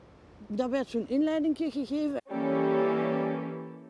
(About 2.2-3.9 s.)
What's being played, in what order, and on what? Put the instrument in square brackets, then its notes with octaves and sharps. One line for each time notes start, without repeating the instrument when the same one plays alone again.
[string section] E3 C#4 [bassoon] G3 [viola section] A#3 G4 A4